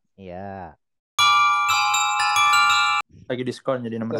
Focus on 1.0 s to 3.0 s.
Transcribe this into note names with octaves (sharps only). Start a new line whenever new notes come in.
G#5 B5 D6 F6 D7
G#5 C6 E6 F6 E7
E6 E7
G#5 B5 F6 A6
D6 D7
F6 F7
B5 D6 E6 F6 E7